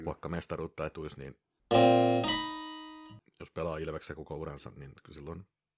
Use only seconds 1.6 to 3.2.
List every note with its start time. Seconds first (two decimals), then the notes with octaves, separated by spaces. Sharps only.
1.71 A#2 C4
2.24 D#4 B5